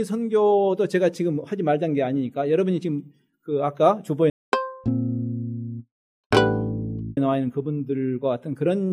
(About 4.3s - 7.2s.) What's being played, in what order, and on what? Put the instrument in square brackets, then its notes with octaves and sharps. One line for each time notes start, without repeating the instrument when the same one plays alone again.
[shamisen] C5
[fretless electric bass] A#2 C4
[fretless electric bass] A1 A2 [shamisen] D3 G3 B4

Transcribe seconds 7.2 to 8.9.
나와 있는 그분들과 같은 그런